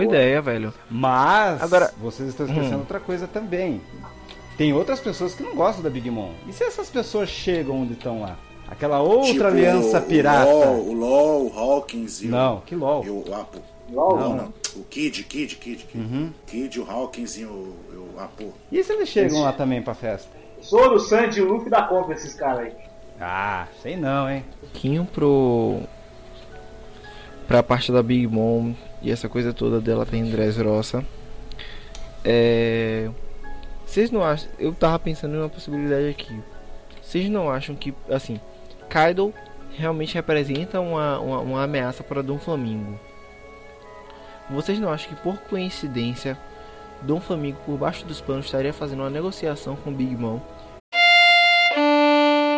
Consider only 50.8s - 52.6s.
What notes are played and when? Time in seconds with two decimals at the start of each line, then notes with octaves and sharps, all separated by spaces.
50.95 F5
51.74 D4